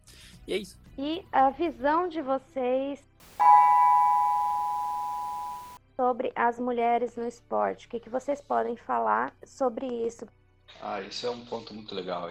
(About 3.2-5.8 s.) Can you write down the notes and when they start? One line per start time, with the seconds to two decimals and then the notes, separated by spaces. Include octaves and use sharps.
3.40 G#5 B5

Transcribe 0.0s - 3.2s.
E é isso. E a visão de vocês